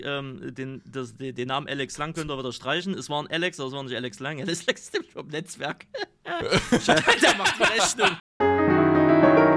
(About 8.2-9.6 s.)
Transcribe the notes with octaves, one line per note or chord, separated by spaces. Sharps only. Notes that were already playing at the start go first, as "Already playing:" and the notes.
F#2 G#4
D#4
D#3 F#3 F#4
E4
F#2 D#4
E4
D#3 F#3 C#5
A#4